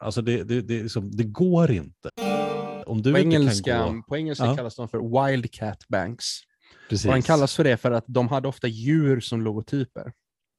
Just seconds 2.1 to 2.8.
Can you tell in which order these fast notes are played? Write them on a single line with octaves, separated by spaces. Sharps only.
A#3 G3 D3